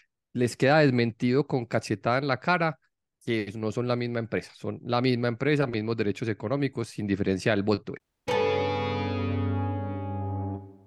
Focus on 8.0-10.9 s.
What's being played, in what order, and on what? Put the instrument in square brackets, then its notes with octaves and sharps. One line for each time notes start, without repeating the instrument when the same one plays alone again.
[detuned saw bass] G2 [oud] B3 A4 [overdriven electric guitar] C#4 G#4